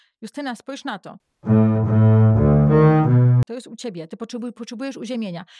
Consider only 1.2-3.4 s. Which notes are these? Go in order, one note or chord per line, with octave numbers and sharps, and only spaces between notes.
A2
A2
D2
D#3
B2